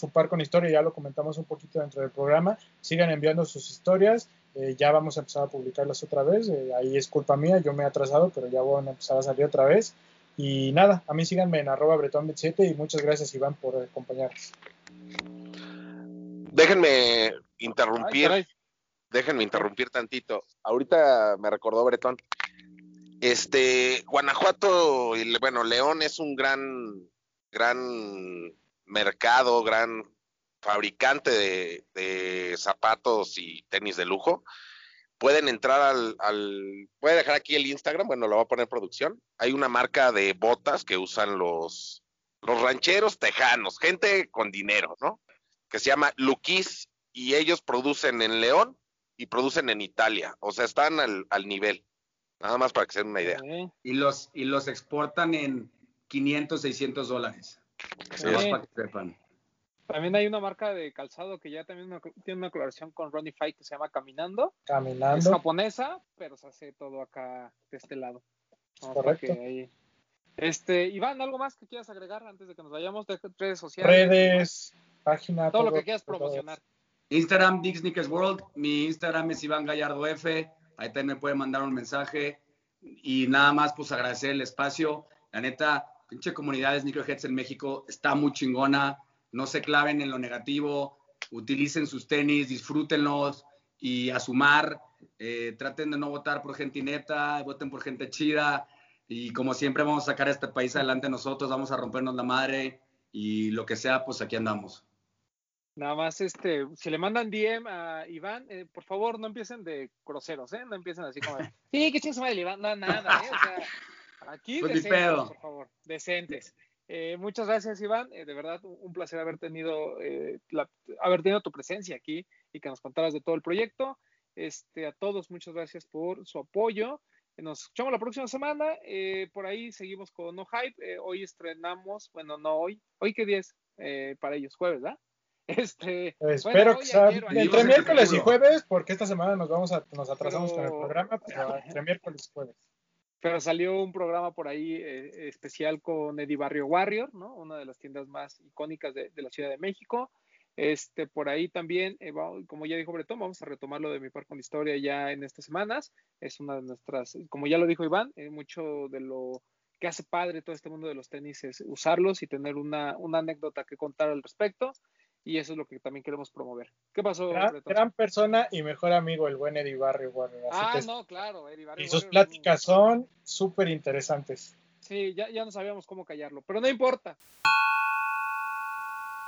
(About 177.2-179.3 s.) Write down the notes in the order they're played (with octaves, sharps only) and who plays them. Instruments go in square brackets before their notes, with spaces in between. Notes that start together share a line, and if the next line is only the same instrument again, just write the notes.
[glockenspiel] A5 C#6 F6 F#6 D#7 E7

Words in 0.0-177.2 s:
su par con historia, ya lo comentamos un poquito dentro del programa, sigan enviando sus historias, eh, ya vamos a empezar a publicarlas otra vez, eh, ahí es culpa mía, yo me he atrasado, pero ya van a empezar a salir otra vez. Y nada, a mí síganme en arroba bretón27 y muchas gracias Iván por acompañarnos. Déjenme interrumpir, déjenme interrumpir tantito. Ahorita me recordó Bretón. Este, Guanajuato, y, bueno, León es un gran, gran mercado, gran fabricante de, de zapatos y tenis de lujo. Pueden entrar al, al, voy a dejar aquí el Instagram, bueno, lo voy a poner en producción. Hay una marca de botas que usan los, los rancheros tejanos, gente con dinero, ¿no? Que se llama Luquis y ellos producen en León y producen en Italia, o sea, están al, al nivel. Nada más para que se den una idea. Y los, y los exportan en 500, 600 dólares. Así Nada más Sí. para que sepan. También hay una marca de calzado que ya también una- tiene una colaboración con Ronnie Fight que se llama Caminando. Es Caminando. japonesa, pero se hace todo acá de este lado. Correcto. ahí- Este, Iván, ¿algo más que quieras agregar antes de que nos vayamos? De redes sociales. Redes, página, Todo lo que quieras promocionar. Instagram, Sneakers World. Mi Instagram es Iván Gallardo F. Ahí también me pueden mandar un mensaje. Y nada más, pues agradecer el espacio. La neta, pinche comunidad de Sneakerheads en México está muy chingona. No se claven en lo negativo. Utilicen sus tenis, disfrútenlos y a sumar. eh, traten de no votar por gente neta, voten por gente chida. Y como siempre, vamos a sacar a este país adelante nosotros. Vamos a rompernos la madre. Y lo que sea, pues aquí andamos. Nada más, este, si le mandan DM a Iván, eh, por favor, no empiecen de groseros, ¿eh? No empiecen así como, sí, que chingas madre, Iván, no, nada, ¿eh? O sea, aquí Pues decentes, pedo. por favor, decentes. Eh, muchas gracias, Iván. Eh, de verdad, un, placer haber tenido, eh, la- haber tenido tu presencia aquí y que nos contaras de todo el proyecto. Este, a todos, muchas gracias por su apoyo. Nos escuchamos la próxima semana. Eh, por ahí seguimos con No Hype. Eh, hoy estrenamos, bueno, no hoy. ¿Hoy qué día es? Eh, para ellos, jueves, ¿verdad? Este, Espero bueno, que sea ayer o ayer. entre miércoles y jueves, porque esta semana nos vamos a, nos atrasamos Pero- con el programa, pero entre miércoles y jueves. pero salió un programa por ahí eh, especial con Eddie Barrio Warrior, ¿no? Una de las tiendas más icónicas de, de la Ciudad de México. Este, por ahí también, eh, como ya dijo Bretón, vamos a retomar lo de mi par con la historia ya en estas semanas. Es una de nuestras, como ya lo dijo Iván, eh, mucho de lo que hace padre todo este mundo de los tenis es usarlos y tener una, una anécdota que contar al respecto. Y eso es lo que también queremos promover. ¿Qué pasó, Gran, gran persona y mejor amigo, el buen Eddie Barrio. Warrior, Ah, que- no, claro, Eddie Barrio y sus Warrior, pláticas son súper interesantes. Sí, ya, ya no sabíamos cómo callarlo, pero no importa,